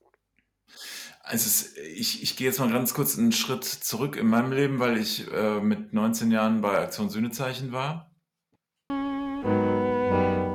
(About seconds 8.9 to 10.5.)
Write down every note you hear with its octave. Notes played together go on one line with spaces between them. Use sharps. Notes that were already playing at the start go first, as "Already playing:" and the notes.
Already playing: C#4
G#2 D#3 F#3 B3
F#2 D#3 G3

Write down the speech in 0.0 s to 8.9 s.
also ich, ich gehe jetzt mal ganz kurz einen Schritt zurück in meinem Leben, weil ich äh, mit 19 Jahren bei Aktion Sühnezeichen war.